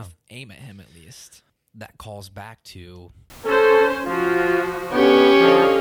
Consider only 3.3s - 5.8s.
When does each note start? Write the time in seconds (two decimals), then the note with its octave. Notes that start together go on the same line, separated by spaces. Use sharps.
3.46 C#4 A4 C5
4.06 F3 F4 F#4
4.92 B2 D3 B3 C#4 G4 C#5
5.40 D3 F3 D#5 F5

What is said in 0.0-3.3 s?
both aim at him at least. that calls back to